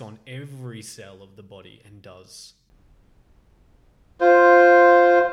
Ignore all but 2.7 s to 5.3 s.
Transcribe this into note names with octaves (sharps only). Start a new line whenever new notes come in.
F4 C5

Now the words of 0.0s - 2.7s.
on every cell of the body and does